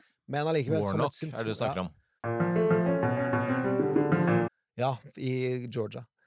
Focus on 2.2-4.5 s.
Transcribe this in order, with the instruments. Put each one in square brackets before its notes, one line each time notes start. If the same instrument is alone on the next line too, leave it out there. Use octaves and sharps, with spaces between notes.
[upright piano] A#2
F3
A3
F3
C#4
B2
C#4
B2
C4
G3
D3
D3
F3
A#2